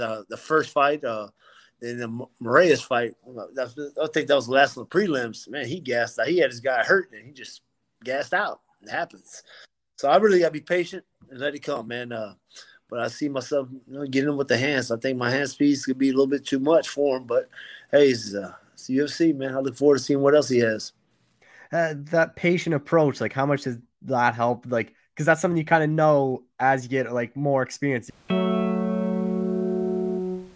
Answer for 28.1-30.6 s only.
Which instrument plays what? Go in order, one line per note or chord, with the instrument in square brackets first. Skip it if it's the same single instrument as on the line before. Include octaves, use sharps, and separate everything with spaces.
[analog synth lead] F#3 [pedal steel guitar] A3 E5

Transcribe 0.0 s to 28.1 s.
The, the first fight, uh, in the Moraes fight, I think that was the last of the prelims. Man, he gassed out. He had his guy hurt, and he just gassed out. It happens. So I really got to be patient and let it come, man. Uh, but I see myself you know, getting him with the hands. I think my hand speeds could be a little bit too much for him. But hey, it's, uh, it's UFC, man. I look forward to seeing what else he has. Uh, that patient approach, like how much does that help? Like, because that's something you kind of know as you get like more experience.